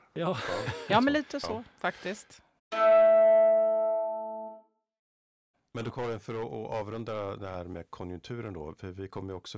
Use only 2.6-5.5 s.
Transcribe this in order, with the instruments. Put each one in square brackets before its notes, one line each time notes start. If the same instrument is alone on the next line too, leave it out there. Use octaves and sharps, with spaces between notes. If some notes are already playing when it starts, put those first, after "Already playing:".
[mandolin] A3 E4 A4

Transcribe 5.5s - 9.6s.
Men du Karin, för att avrunda det här med konjunkturen då, för vi kommer också